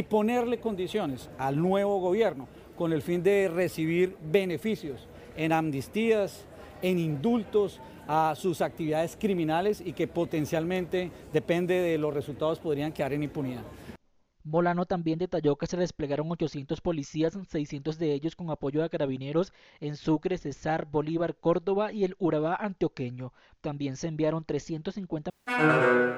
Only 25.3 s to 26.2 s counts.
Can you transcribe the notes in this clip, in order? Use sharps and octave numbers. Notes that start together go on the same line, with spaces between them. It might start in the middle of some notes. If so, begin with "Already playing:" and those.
B3
D#3
C3
B2